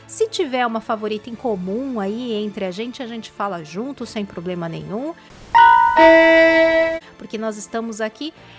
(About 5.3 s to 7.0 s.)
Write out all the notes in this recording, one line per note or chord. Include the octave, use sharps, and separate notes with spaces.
A#5 B5 F#6
E4 A#5